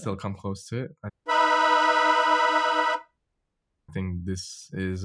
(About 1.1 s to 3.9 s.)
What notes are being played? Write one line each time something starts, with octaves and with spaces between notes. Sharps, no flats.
D#4 B4 E5 B5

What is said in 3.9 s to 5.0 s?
think this is